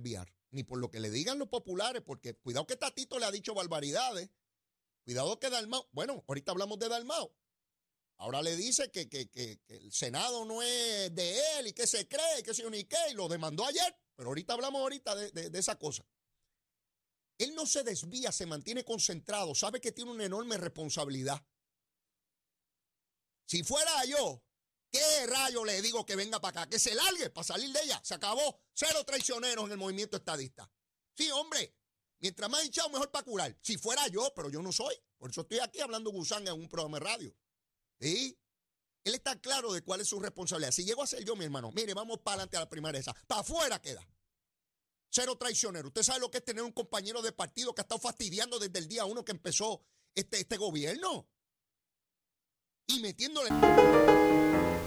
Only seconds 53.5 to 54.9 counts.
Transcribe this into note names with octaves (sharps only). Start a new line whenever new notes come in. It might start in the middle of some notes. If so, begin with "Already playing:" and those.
Already playing: D2
D#3 F4 G#4
G#4 B4
D#3
A#4 D5
D#3 G#4 B4
D#3
F2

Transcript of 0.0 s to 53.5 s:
desviar, ni por lo que le digan los populares, porque cuidado que Tatito le ha dicho barbaridades, cuidado que Dalmao, bueno, ahorita hablamos de Dalmao, ahora le dice que, que, el Senado no es de él y que se cree, que se ni qué, y lo demandó ayer. Pero ahorita hablamos ahorita de, esa cosa. Él no se desvía, se mantiene concentrado, sabe que tiene una enorme responsabilidad. Si fuera yo, ¿qué rayo le digo que venga para acá? Que se largue para salir de ella. Se acabó. Cero traicioneros en el movimiento estadista. Sí, hombre. Mientras más hinchado, mejor para curar. Si fuera yo, pero yo no soy. Por eso estoy aquí hablando gusanga en un programa de radio. ¿Sí? Él está claro de cuál es su responsabilidad. Si llego a ser yo, mi hermano, mire, vamos para adelante a la primaria esa. Para afuera queda. Cero traicionero. Usted sabe lo que es tener un compañero de partido que ha estado fastidiando desde el día uno que empezó este, este gobierno. Y metiéndole